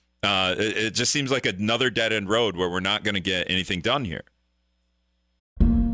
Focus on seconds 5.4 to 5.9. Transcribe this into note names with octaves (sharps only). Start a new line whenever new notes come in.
A#3